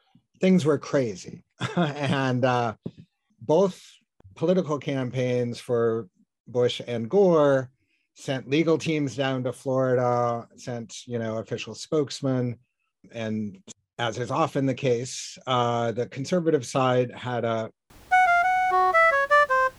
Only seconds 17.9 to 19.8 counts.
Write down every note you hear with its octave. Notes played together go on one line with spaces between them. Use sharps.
F#5
F5
F#5
F#4
E5
C#5
D5
C5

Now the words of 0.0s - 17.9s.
Things were crazy. and uh, both political campaigns for Bush and Gore sent legal teams down to Florida, sent, you know, official spokesmen. And as is often the case, uh, the conservative side had a